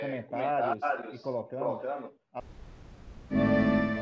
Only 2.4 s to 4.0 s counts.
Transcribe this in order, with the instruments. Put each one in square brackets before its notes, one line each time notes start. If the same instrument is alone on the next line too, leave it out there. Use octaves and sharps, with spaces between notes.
[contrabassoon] G#1 [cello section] A2 A3 D5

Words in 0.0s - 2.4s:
é, comentários, comentários, e colocando. colocando a